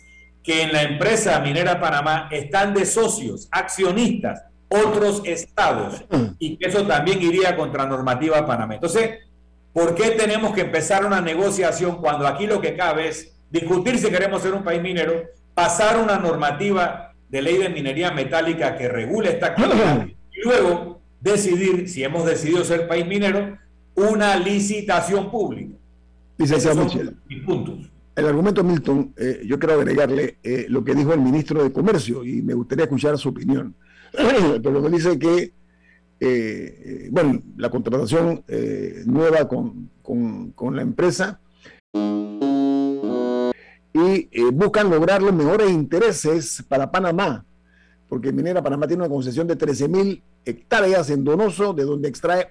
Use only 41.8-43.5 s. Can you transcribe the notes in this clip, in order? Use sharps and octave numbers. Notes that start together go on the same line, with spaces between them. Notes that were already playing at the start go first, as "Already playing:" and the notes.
G#2
C#3
G#2
B2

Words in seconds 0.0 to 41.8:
que en la empresa minera Panamá están de socios, accionistas, otros estados y que eso también iría contra normativa Panamá. Entonces, ¿por qué tenemos que empezar una negociación cuando aquí lo que cabe es discutir si queremos ser un país minero, pasar una normativa de ley de minería metálica que regule esta actividad y luego decidir, si hemos decidido ser país minero, una licitación pública? Licenciado puntos. El argumento Milton, eh, yo quiero agregarle eh, lo que dijo el ministro de Comercio y me gustaría escuchar su opinión. Pero me dice que eh, bueno, la contratación eh, nueva con, con, la empresa